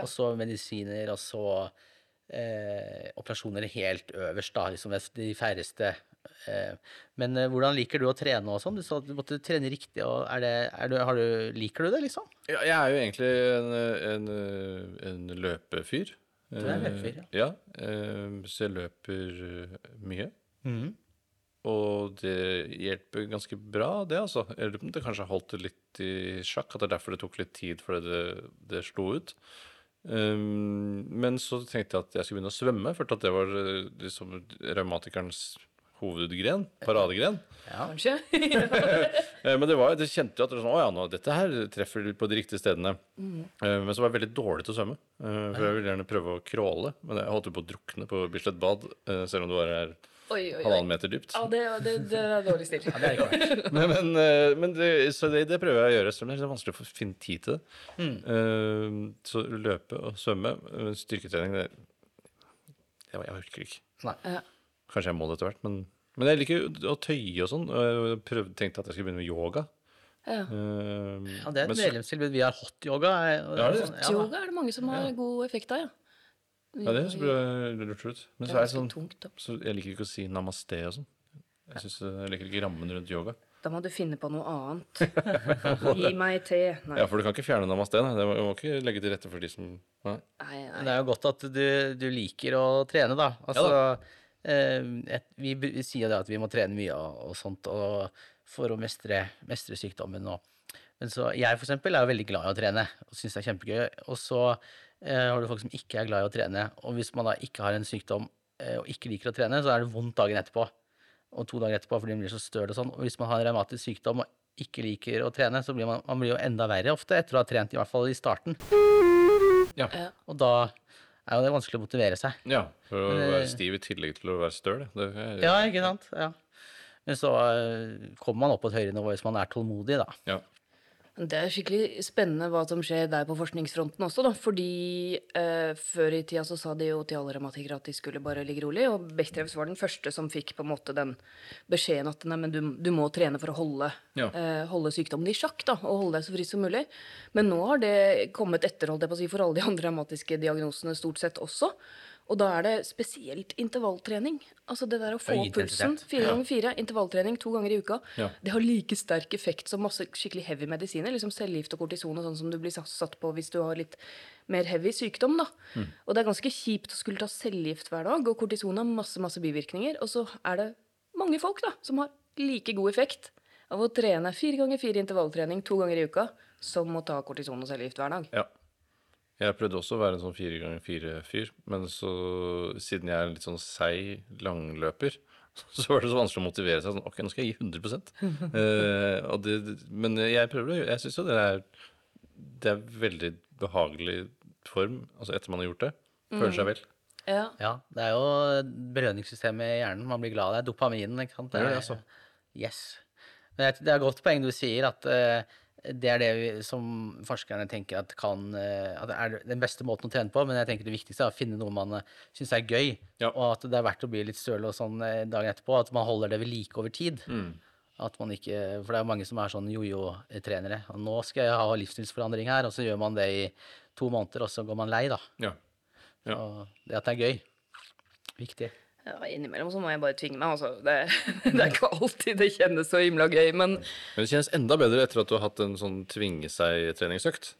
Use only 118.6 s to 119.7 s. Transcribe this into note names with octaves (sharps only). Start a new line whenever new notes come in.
G#4
F4
G#4
G4
F#4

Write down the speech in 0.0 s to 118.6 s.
Og så medisiner, og så eh, operasjoner helt øverst, da. Liksom de færreste. Eh, men eh, hvordan liker du å trene og sånn? Du sa at du måtte trene riktig, og er det, er du, har du, liker du det, liksom? Ja, jeg er jo egentlig en, en, en løpefyr. Du er løpefyr, ja. ja eh, så jeg løper eh, mye. Mm. Og det hjelper ganske bra, det, altså. Jeg lurer på om det kanskje holdt det litt i sjakk, at det er derfor det tok litt tid før det, det slo ut. Um, men så tenkte jeg at jeg skulle begynne å svømme, for det var eh, liksom raumatikerens hovedgren, paradegren. Ja. Kanskje? Eh, Men det, var, det kjente jo at det var sånn, å ja, nå, dette her treffer på de riktige stedene. Mm. Men så var jeg veldig dårlig til å svømme. eh, For jeg ville gjerne prøve å crawle. Men jeg holdt jo på å drukne på Bislett bad, eh, selv om det var er oi. halvannen meter dypt. Ja, det, det, det er dårlig stil. Det er ikke. Men, men, eh, men det, så det, det prøver jeg å gjøre, selv om det er vanskelig å finne tid til det. Mm. Så løpe og svømme, eh, styrketrening, det jeg, jeg orker ikke. Nei. Ja. Kanskje jeg må det etter hvert, men, men jeg liker å tøye og sånn. Jeg prøvde, tenkte at jeg skulle begynne med yoga. Ja. Uh, Ja, det er et medlemstilbud. Vi har hot-yoga. eh, Ja, er sånn, ja. Yoga er det mange som har god effekt av, ja. Ja, det høres bra- lurt ut. Men Det så er ganske sånn tungt, da. så Jeg liker ikke å si namaste og sånn. Jeg, synes, jeg liker ikke rammen rundt yoga. Da må du finne på noe annet. Gi meg te. Nei. Ja, For du kan ikke fjerne namaste. Nei. Det må, du må ikke legge til rette for de som Nei. Nei, Men nei. det er jo godt at du, du liker å trene, da. Altså, eh, et, vi, vi sier at vi må trene mye og, og sånt og for å mestre, mestre sykdommen. Og, men så, jeg for eksempel er jo veldig glad i å trene og syns det er kjempegøy. Og så eh, har du folk som ikke er glad i å trene, og hvis man da ikke har en sykdom eh, og ikke liker å trene, så er det vondt dagen etterpå. Og to dager etterpå fordi man blir så støl og sånn. Og hvis man har en revmatisk sykdom og ikke liker å trene, så blir man, man blir jo enda verre ofte etter å ha trent, i hvert fall i starten.